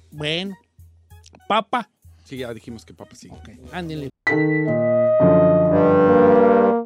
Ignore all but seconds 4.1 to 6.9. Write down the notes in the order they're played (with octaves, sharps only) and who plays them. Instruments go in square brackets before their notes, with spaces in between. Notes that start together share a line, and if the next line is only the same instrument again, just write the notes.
[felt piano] D#3 A4 B6
[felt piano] A#2 [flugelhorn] D#5
[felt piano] F#2 D3 F3
[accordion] G2
[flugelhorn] A#3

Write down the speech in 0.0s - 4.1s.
Bueno. Papa. Sí, ya dijimos que papa sí. Ok, ándele